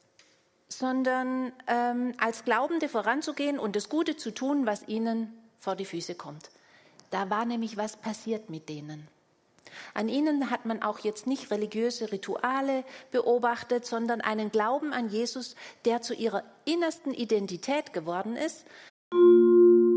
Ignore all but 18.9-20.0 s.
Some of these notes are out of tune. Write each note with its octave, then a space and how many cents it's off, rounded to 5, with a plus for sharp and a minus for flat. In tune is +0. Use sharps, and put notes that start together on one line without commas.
A#3 -30 F4 +15 C6 +10